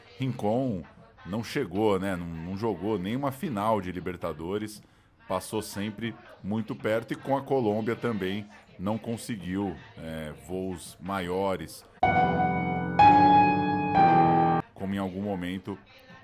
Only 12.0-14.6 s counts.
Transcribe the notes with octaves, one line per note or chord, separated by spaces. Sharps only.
F1 D#2 D#3 G3 B3 F#5
G#1 G2 D3 F#3 G#5
E1 E2 B2 G5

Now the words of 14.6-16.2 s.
como em algum momento